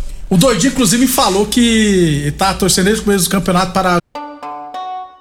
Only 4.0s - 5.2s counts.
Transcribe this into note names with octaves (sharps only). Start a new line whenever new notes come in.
D4
D3
F#4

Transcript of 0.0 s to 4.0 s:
O Doidinho, inclusive, me falou que tá torcendo desde o começo do campeonato para o